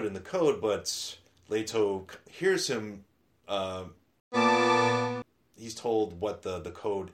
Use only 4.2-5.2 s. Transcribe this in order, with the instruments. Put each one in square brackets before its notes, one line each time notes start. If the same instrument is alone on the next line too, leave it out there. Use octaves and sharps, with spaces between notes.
[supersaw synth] A#2 A5 D6 [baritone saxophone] B3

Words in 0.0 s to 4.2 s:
in the code, but Leto hears him. Uh,